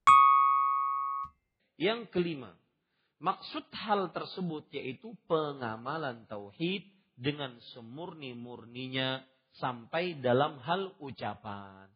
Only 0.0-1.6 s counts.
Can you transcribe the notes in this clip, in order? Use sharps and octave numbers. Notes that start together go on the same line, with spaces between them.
C#6 D#6